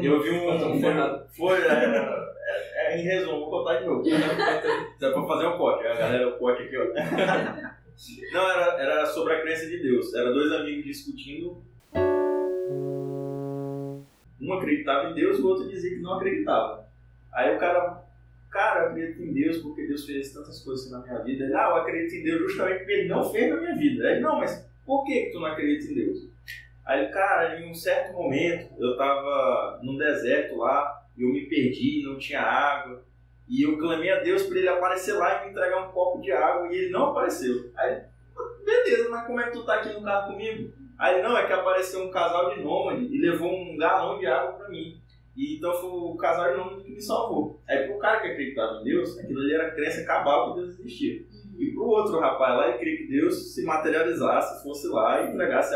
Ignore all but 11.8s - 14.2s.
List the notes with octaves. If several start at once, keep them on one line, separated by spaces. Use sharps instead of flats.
D4 F#4 C#5 E5
C#3